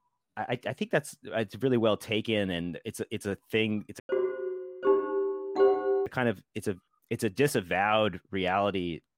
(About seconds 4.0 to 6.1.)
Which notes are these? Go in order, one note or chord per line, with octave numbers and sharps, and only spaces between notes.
F#4 C5
D#4 G4 C5
D#4 G4 C5 F#5